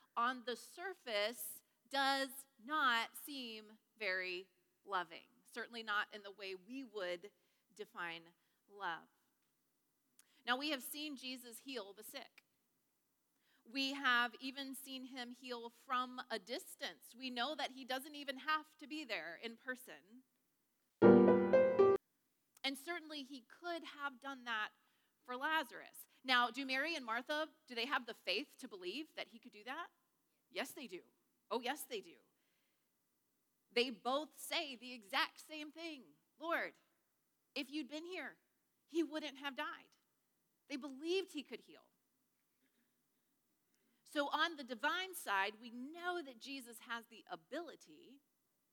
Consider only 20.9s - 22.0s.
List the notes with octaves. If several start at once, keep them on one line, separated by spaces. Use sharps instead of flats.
A#2 G3 B3 A#4
B4
C5
G4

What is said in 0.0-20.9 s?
on the surface does not seem very loving, certainly not in the way we would define love. Now, we have seen Jesus heal the sick. We have even seen him heal from a distance. We know that he doesn't even have to be there in person.